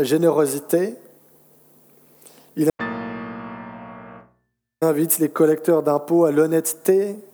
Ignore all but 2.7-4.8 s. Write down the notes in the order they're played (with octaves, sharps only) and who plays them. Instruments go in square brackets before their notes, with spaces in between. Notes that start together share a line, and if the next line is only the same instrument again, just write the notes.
[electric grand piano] B1 A2 A#3 D#6 A6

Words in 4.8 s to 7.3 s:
invite les collecteurs d'impôts à l'honnêteté